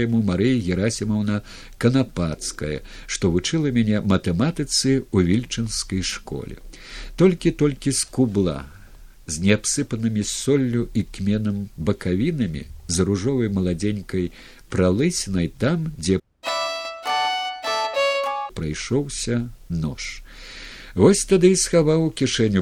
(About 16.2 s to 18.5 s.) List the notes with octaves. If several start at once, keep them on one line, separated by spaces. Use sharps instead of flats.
D5 E5 F#5 B5 D6
A4 D5 F#5 A5
A4 D5 E5 A5
C#5
C#5 G#5 D6